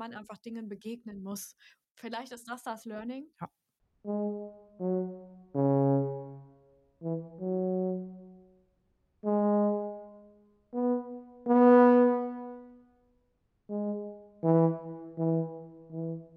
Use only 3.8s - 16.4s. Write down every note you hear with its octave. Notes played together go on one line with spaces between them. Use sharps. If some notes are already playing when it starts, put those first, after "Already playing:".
G#3
F#3
C#3
E3
F#3
G#3
B3
B3
G#3
E3
E3
E3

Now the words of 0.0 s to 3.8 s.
man einfach Dingen begegnen muss. Vielleicht ist das das Learning. Ja.